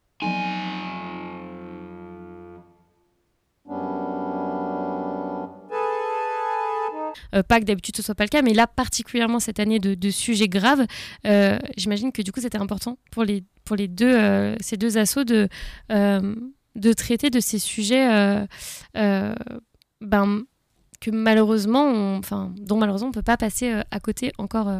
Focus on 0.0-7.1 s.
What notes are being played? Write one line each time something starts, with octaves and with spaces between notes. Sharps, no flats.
F2 F3 F#3 D#4 G#5
F#2 G3 B3 C#4 D4
G#4 A4 B4 G#5 A5
D#4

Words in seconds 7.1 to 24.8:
Pas que d'habitude ce soit pas le cas, mais là particulièrement cette année de, de sujets graves. J'imagine que du coup c'était important pour les, pour les deux, ces deux assos de, de traiter de ces sujets. ben, que malheureusement, on- enfin, dont malheureusement on peut pas passer euh, à côté encore, euh,